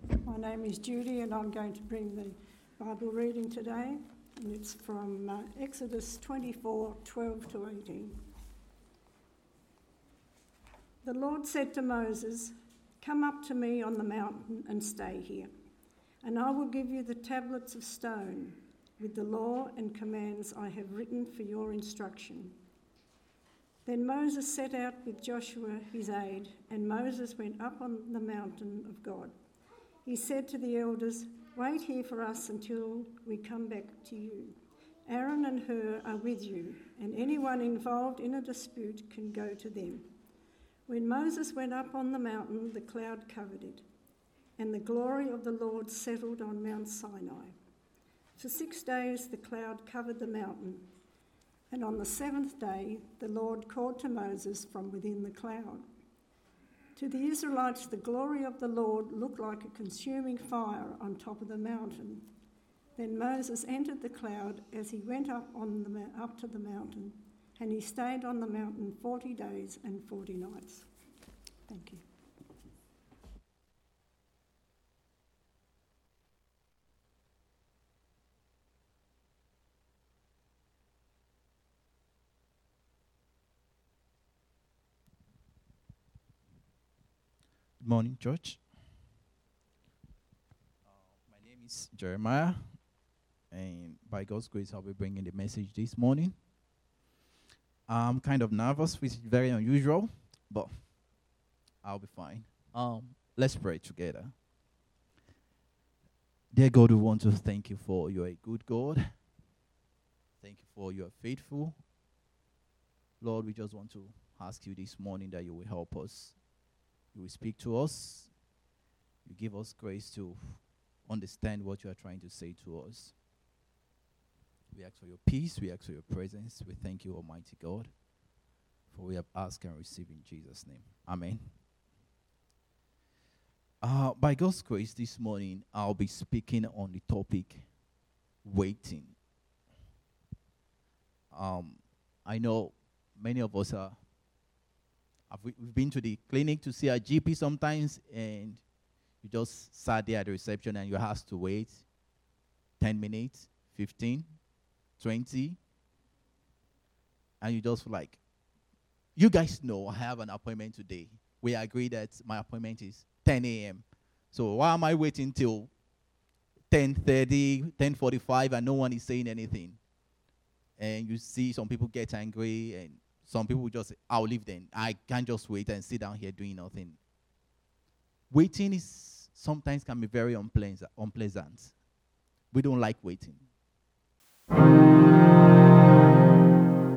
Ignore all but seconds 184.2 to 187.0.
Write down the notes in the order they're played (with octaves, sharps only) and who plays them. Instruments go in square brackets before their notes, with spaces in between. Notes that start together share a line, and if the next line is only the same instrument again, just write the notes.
[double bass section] C3 D#3 F3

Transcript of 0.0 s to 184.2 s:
My name is Judy, and I'm going to bring the Bible reading today, and it's from uh, Exodus 24 12 to 18. The Lord said to Moses, Come up to me on the mountain and stay here, and I will give you the tablets of stone with the law and commands I have written for your instruction. Then Moses set out with Joshua his aide, and Moses went up on the mountain of God. He said to the elders, Wait here for us until we come back to you. Aaron and Hur are with you, and anyone involved in a dispute can go to them. When Moses went up on the mountain, the cloud covered it, and the glory of the Lord settled on Mount Sinai. For six days the cloud covered the mountain and on the seventh day, the Lord called to Moses from within the cloud. To the Israelites, the glory of the Lord looked like a consuming fire on top of the mountain. Then Moses entered the cloud as he went up, on the, up to the mountain, and he stayed on the mountain 40 days and 40 nights. Thank you. Good morning, church. Uh, my name is Jeremiah, and by God's grace, I'll be bringing the message this morning. I'm kind of nervous, which is very unusual, but I'll be fine. Um, let's pray together. Dear God, we want to thank you for you're a good God. Thank you for you're faithful. Lord, we just want to ask you this morning that you will help us you will speak to us. You give us grace to understand what you are trying to say to us. We ask for your peace. We ask for your presence. We thank you, Almighty God, for we have asked and received in Jesus' name. Amen. Uh, by God's grace, this morning I'll be speaking on the topic waiting. Um, I know many of us are we've been to the clinic to see a GP sometimes, and you just sat there at the reception and you have to wait 10 minutes, 15, 20, and you just like, you guys know I have an appointment today. We agree that my appointment is 10 a.m. So why am I waiting till 10:30, 10:45, and no one is saying anything? And you see some people get angry and some people just say, I'll leave then. I can't just wait and sit down here doing nothing. Waiting is sometimes can be very unpleasant. We don't like waiting.